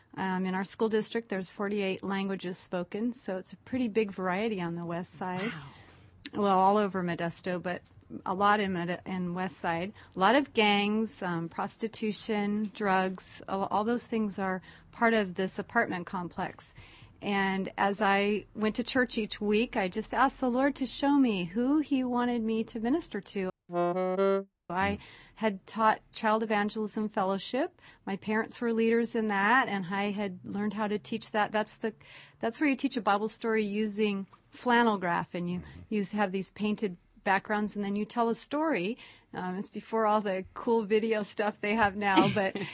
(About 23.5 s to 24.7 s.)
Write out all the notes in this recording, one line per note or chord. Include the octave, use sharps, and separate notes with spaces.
F3
F#3
G3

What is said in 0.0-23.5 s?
Um, in our school district, there's 48 languages spoken, so it's a pretty big variety on the west side. Wow. Well, all over Modesto, but a lot in, in West Side. A lot of gangs, um, prostitution, drugs, all, all, those things are part of this apartment complex. And as I went to church each week, I just asked the Lord to show me who He wanted me to minister to.